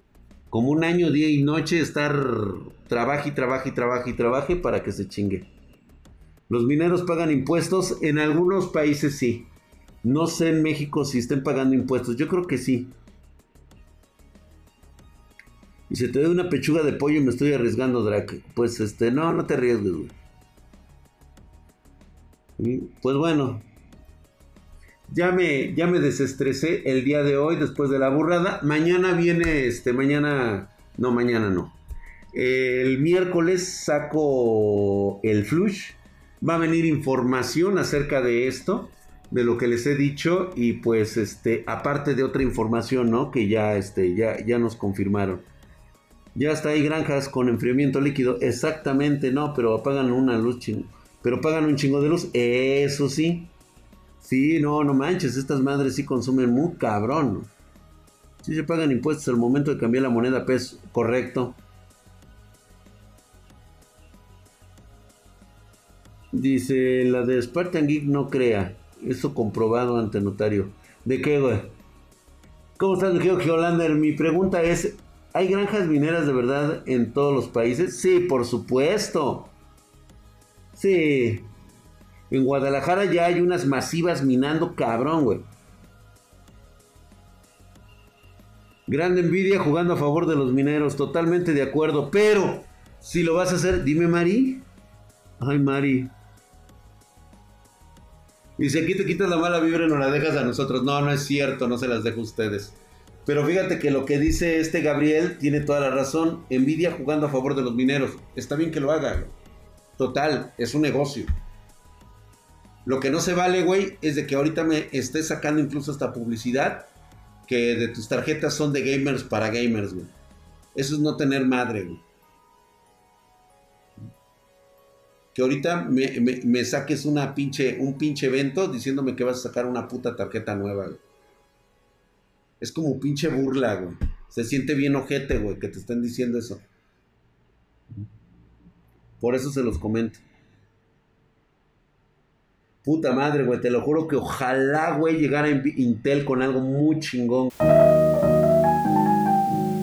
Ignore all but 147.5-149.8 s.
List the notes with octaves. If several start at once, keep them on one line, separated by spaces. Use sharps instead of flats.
D#2 D#3 F#3 D#5
E5
D#5
D5
D#2 D#3 F#3 D#5
E5
G#5
G#2 D#3 F#3 G5
A5
G#5
G5
G#2 D#3 F#3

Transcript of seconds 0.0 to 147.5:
Como un año, día y noche, estar trabaje y trabaje y trabaje y trabaje para que se chingue. Los mineros pagan impuestos, en algunos países sí. No sé en México si estén pagando impuestos, yo creo que sí. Y se te da una pechuga de pollo y me estoy arriesgando, Drake. Pues este, no, no te arriesgues, güey. Pues bueno. Ya me, ya me desestresé el día de hoy después de la burrada. Mañana viene, este, mañana. No, mañana no. El miércoles saco el flush. Va a venir información acerca de esto. de lo que les he dicho y pues este aparte de otra información, ¿no? Que ya este ya ya nos confirmaron. Ya está ahí granjas con enfriamiento líquido, exactamente, no, pero apagan una luz chingo, pero pagan un chingo de luz, eso sí. Sí, no, no manches, estas madres sí consumen muy cabrón. Sí se pagan impuestos al momento de cambiar la moneda peso, correcto. Dice, la de Spartan Geek no crea. Eso comprobado ante notario. ¿De qué, güey? ¿Cómo estás, George Hollander? Mi pregunta es, ¿hay granjas mineras de verdad en todos los países? Sí, por supuesto. Sí. En Guadalajara ya hay unas masivas minando cabrón, güey. Grande envidia jugando a favor de los mineros, totalmente de acuerdo. Pero, si lo vas a hacer, dime, Mari. Ay, Mari. Y si aquí te quitas la mala vibra y no la dejas a nosotros. No, no es cierto, no se las dejo a ustedes. Pero fíjate que lo que dice este Gabriel tiene toda la razón. Envidia jugando a favor de los mineros. Está bien que lo haga. Total, es un negocio. Lo que no se vale, güey, es de que ahorita me estés sacando incluso esta publicidad que de tus tarjetas son de gamers para gamers, güey. Eso es no tener madre, güey. que ahorita me, saques una pinche, un pinche evento diciéndome que vas a sacar una puta tarjeta nueva, güey. Es como pinche burla, güey. Se siente bien ojete, güey, que te estén diciendo eso. Por eso se los comento. Puta madre, güey, te lo juro que ojalá, güey, llegara Intel con algo muy chingón,